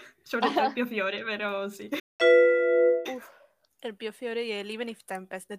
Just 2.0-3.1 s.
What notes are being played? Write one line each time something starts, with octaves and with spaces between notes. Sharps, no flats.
F4 B4 E5